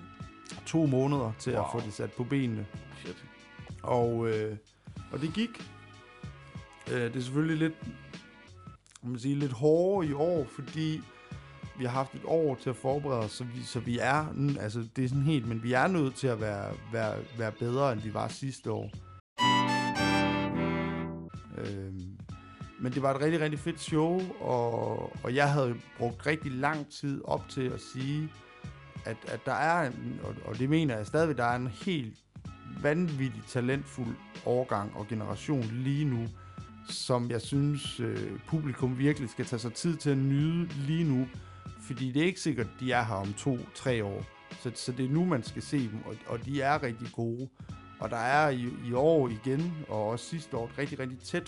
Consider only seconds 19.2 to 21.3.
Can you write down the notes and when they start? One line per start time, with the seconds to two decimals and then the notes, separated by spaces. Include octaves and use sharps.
19.38 B2 G3 D4 B5
19.67 A5
19.95 E2 B2 G3 D4 G5
20.53 E2 E3 G3